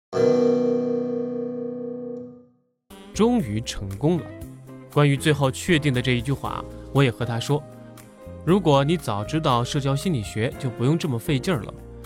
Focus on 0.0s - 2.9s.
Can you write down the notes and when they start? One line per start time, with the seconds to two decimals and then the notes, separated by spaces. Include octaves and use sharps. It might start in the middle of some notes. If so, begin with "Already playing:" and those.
0.13 F#2 B2 D#3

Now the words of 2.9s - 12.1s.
终于成功了。关于最后确定的这一句话，我也和他说：如果你早知道社交心理学，就不用这么费劲儿了。”